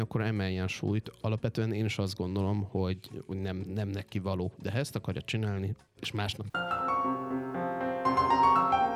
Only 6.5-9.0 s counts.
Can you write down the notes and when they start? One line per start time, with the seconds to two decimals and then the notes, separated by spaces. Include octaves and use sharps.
6.54 F3 F6
6.71 E6
6.80 C4
6.88 C#6
7.04 C3
7.30 C3
7.54 F3
7.81 C4
8.05 C3 C6
8.17 C6
8.30 C3 A#5
8.43 C#6
8.55 F3 E6
8.72 G5
8.80 A#3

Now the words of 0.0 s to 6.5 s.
akkor emeljen súlyt. Alapvetően én is azt gondolom, hogy nem, nem neki való. De ha ezt akarja csinálni, és másnak